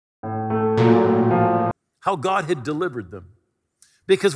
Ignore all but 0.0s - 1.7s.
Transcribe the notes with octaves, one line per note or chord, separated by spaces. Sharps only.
A2
A3
A#2 F#3
A2
F3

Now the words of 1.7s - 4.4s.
how God had delivered them because